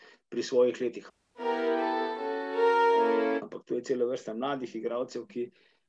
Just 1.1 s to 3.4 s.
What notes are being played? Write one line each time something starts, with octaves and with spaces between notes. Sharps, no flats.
B3 E4 G4 A#4
A4
C#4 F#4 A4
A#4
A#3 C#4 E4 A4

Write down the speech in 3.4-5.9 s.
Ampak tu je cela vrsta mladih igralcev, ki še